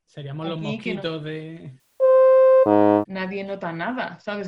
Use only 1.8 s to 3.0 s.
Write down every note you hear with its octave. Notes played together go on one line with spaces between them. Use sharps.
C5
G#2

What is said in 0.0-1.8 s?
Seríamos los mosquitos de.